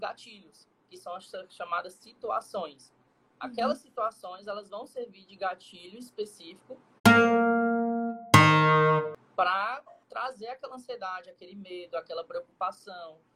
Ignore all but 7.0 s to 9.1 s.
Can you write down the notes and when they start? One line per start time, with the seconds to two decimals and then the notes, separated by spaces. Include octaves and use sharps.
7.05 A#3
8.34 D#3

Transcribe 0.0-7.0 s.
gatilhos, que são as chamadas situações. Aquelas uhum. situações elas vão servir de gatilho específico